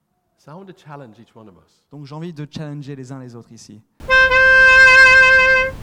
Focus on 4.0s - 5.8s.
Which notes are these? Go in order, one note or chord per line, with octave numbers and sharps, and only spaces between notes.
C5
C5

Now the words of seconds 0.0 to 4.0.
So I want to challenge each one of us. Donc j'ai envie de challenger les uns les autres ici.